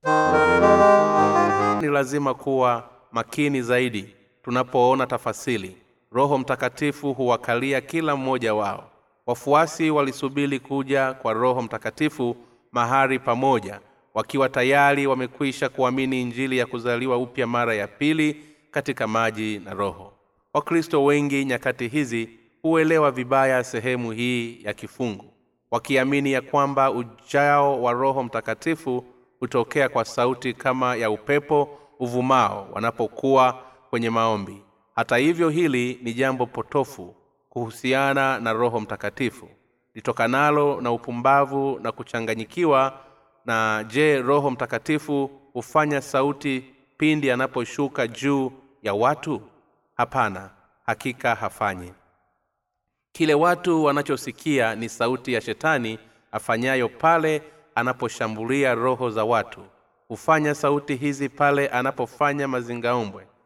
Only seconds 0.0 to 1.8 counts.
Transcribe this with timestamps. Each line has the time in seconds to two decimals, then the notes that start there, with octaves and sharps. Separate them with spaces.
0.05 D#3 C5
0.24 F2
0.33 A#4
0.42 F2
0.61 G#3 G4
0.79 G#3
0.98 D#3
1.17 G#2
1.34 G#2 F4
1.48 G4
1.54 G#2
1.60 G#4